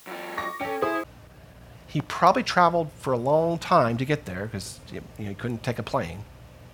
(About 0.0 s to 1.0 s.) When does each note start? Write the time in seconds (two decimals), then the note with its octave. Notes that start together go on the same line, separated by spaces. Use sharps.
0.07 F#2 F4
0.38 C#6 D6 A#6
0.61 C#4 A4 G5
0.82 E4 G#4 C5 D#6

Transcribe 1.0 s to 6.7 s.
he probably traveled for a long time to get there because you know, he couldn't take a plane.